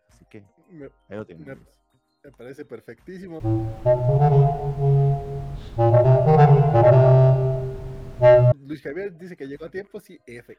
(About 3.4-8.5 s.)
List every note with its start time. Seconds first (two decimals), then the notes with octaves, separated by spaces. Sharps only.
3.42 A2
3.85 B2
4.08 C#3
4.19 D3
4.30 C#3
4.72 C#3
5.78 A#2
5.91 B2
6.03 C3
6.26 D#3
6.37 D3
6.47 C#3
6.73 A#2
6.82 B2
6.91 C3
8.21 B2